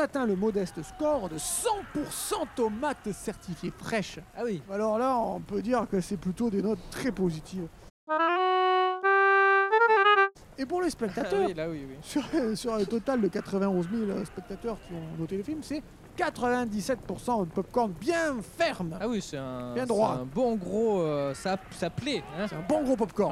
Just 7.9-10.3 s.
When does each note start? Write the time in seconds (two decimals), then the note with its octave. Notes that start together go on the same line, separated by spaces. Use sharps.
8.09 D#4
8.18 E4
8.28 F4
8.37 F#4
9.04 G4
9.71 A4
9.80 A#4
9.88 A4
9.97 G4
10.05 G#4
10.16 G4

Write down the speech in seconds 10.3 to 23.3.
Et pour les Ah spectateurs, oui, là oui, oui. sur, sur un total de 91 000 spectateurs qui ont noté le film, c'est 97% de popcorn bien ferme. Ah oui, c'est un, Bien droit. un bon gros. euh, ça, ça plaît. hein. C'est un bon gros popcorn.